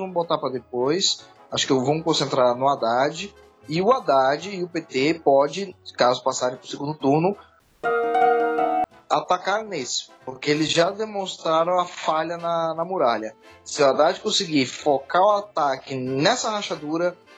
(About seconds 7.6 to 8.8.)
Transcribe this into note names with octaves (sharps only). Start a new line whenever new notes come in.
A#3 D#5 F5
D#4
F#5
A#3 D#5 F5
D#4
D4 E5 F#5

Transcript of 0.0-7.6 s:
vão botar para depois. Acho que vão concentrar no Haddad. E o Haddad e o PT pode, caso passarem para o segundo turno,